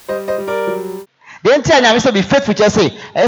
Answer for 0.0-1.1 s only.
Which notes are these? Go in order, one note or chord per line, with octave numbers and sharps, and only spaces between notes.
G3 C5 D#5
C5 D#5
G3
A#4 D5
F#3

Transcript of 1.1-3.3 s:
The entire nyame sɛ be faithful kyerɛ say, I